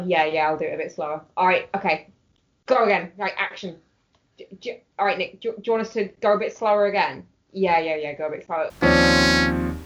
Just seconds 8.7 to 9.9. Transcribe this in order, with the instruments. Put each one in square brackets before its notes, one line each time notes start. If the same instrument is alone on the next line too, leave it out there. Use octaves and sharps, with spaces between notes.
[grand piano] D#2 C#5 D5 [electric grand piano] F3 C4 [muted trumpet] C#4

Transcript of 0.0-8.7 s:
Yeah, yeah, I'll do it a bit slower. All right, okay, go again. Right, action. Do, do, all right, Nick, do, do you want us to go a bit slower again? Yeah, yeah, yeah, go a bit slower